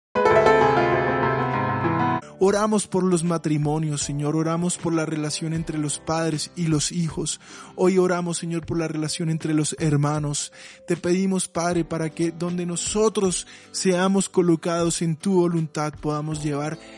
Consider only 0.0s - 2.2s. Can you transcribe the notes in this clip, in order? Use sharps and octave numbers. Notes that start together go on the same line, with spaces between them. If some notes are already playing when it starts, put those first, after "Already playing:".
G#3 B4
A4
D2
E5
C4 A4
C3 G#4
G#3 F4
D2
C4
C3
B3
G#2
G#2
E3
B3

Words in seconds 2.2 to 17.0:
Oramos por los matrimonios, Señor, oramos por la relación entre los padres y los hijos. Hoy oramos, Señor, por la relación entre los hermanos. Te pedimos, Padre, para que donde nosotros seamos colocados en tu voluntad podamos llevar